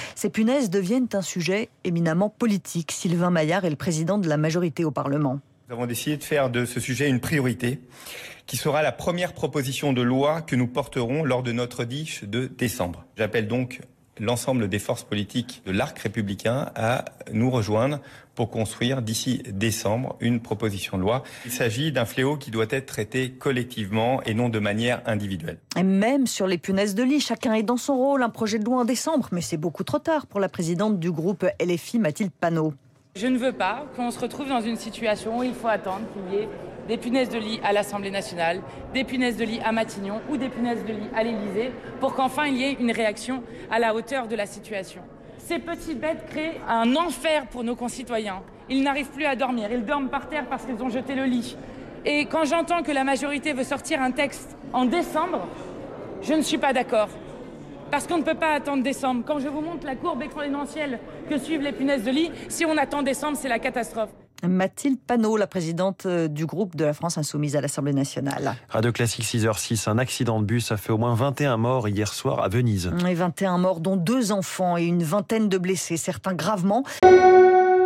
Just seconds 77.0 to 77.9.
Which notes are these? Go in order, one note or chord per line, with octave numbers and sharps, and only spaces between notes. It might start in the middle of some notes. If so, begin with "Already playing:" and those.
F#4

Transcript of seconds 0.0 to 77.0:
Ces punaises deviennent un sujet éminemment politique. Sylvain Maillard est le président de la majorité au Parlement. Nous avons décidé de faire de ce sujet une priorité, qui sera la première proposition de loi que nous porterons lors de notre diche de décembre. J'appelle donc l'ensemble des forces politiques de l'arc républicain à nous rejoindre pour construire d'ici décembre une proposition de loi. Il s'agit d'un fléau qui doit être traité collectivement et non de manière individuelle. Et même sur les punaises de lit, chacun est dans son rôle. Un projet de loi en décembre, mais c'est beaucoup trop tard pour la présidente du groupe LFI, Mathilde Panot. Je ne veux pas qu'on se retrouve dans une situation où il faut attendre qu'il y ait des punaises de lit à l'Assemblée nationale, des punaises de lit à Matignon ou des punaises de lit à l'Élysée pour qu'enfin il y ait une réaction à la hauteur de la situation. Ces petites bêtes créent un enfer pour nos concitoyens. Ils n'arrivent plus à dormir, ils dorment par terre parce qu'ils ont jeté le lit. Et quand j'entends que la majorité veut sortir un texte en décembre, je ne suis pas d'accord. Parce qu'on ne peut pas attendre décembre. Quand je vous montre la courbe exponentielle que suivent les punaises de lit, si on attend décembre, c'est la catastrophe. Mathilde Panot, la présidente euh, du groupe de la France Insoumise à l'Assemblée nationale. Radio Classique 6h06, un accident de bus a fait au moins 21 morts hier soir à Venise. Et 21 morts, dont deux enfants et une vingtaine de blessés, certains gravement.